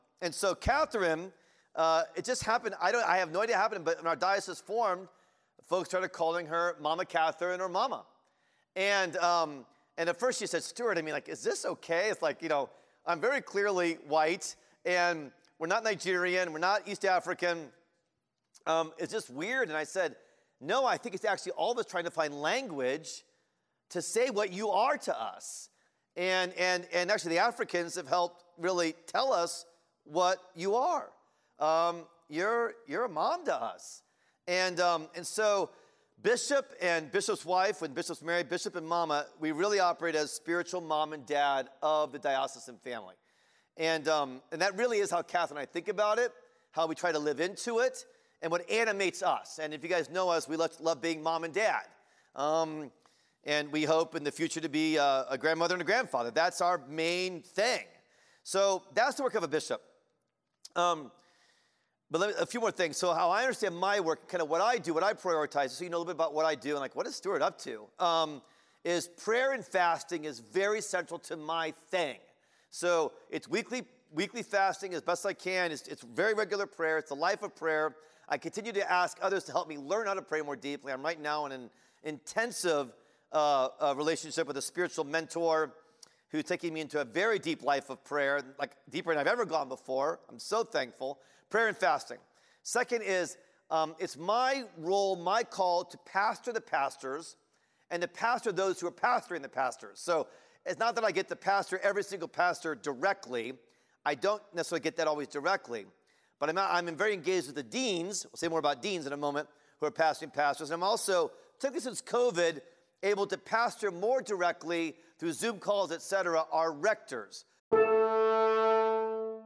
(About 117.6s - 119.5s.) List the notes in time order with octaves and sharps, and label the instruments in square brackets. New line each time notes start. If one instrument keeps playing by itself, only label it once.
[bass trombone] A3 [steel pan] A4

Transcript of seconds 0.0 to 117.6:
and so Catherine, uh, it just happened, I, don't, I have no idea what happened, but when our diocese formed, folks started calling her Mama Catherine or Mama. And um, and at first she said, Stewart, I mean, like, is this okay? It's like, you know, I'm very clearly white and we're not Nigerian, we're not East African. Um, it's just weird. And I said, no, I think it's actually all of us trying to find language to say what you are to us. And, and, and actually, the Africans have helped really tell us what you are. Um, you're, you're a mom to us. And, um, and so, Bishop and Bishop's wife, when Bishop's married, Bishop and Mama, we really operate as spiritual mom and dad of the diocesan family. And, um, and that really is how Kath and I think about it, how we try to live into it, and what animates us. And if you guys know us, we love being mom and dad. Um, and we hope in the future to be a, a grandmother and a grandfather. That's our main thing. So that's the work of a bishop. Um, but me, a few more things. So, how I understand my work, kind of what I do, what I prioritize, so you know a little bit about what I do and like what is Stewart up to, um, is prayer and fasting is very central to my thing. So, it's weekly weekly fasting as best I can. It's, it's very regular prayer. It's a life of prayer. I continue to ask others to help me learn how to pray more deeply. I'm right now in an intensive uh, uh, relationship with a spiritual mentor taking me into a very deep life of prayer, like deeper than I've ever gone before. I'm so thankful. Prayer and fasting. Second is um, it's my role, my call to pastor the pastors and to pastor those who are pastoring the pastors. So it's not that I get to pastor every single pastor directly. I don't necessarily get that always directly, but I'm, I'm very engaged with the deans. We'll say more about deans in a moment who are pastoring pastors. And I'm also, particularly since COVID, able to pastor more directly through Zoom calls, etc., are rectors.